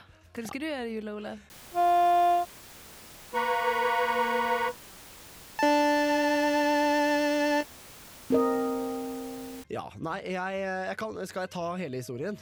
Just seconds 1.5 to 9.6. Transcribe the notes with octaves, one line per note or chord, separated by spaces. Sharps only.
F4
A#3 B4 A#5 B5 C#6
D4 A5
C4 A#4 D#5